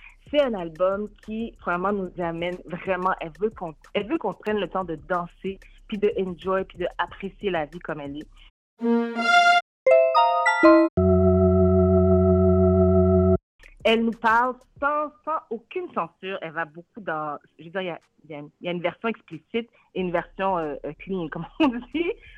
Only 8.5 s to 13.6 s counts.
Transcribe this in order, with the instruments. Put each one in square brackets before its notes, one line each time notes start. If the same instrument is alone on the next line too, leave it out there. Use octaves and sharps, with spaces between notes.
[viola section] A#3
F5
[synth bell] C5 E5
F5 A#5 D#6
A5 F6 B6
E4 D#5 C6
[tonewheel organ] F2 F#3 F#4 E5